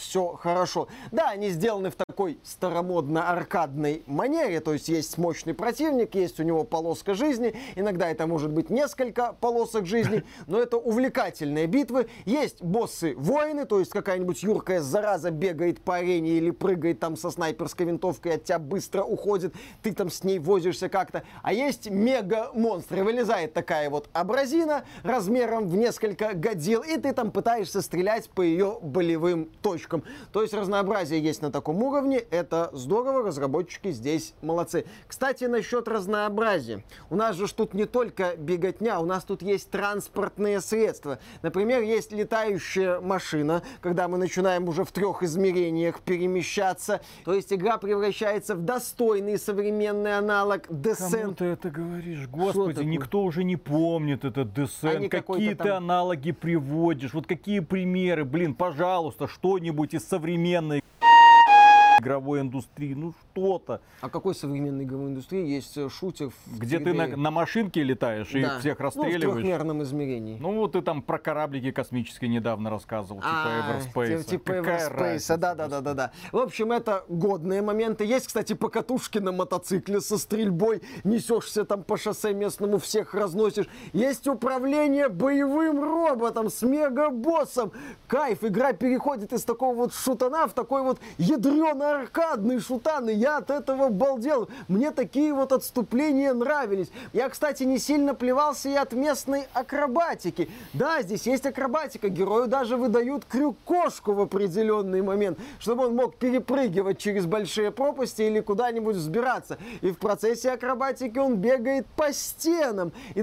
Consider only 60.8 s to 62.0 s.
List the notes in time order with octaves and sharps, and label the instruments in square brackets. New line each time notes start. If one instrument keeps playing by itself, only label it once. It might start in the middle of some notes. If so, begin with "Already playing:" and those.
[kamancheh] A#5
G#5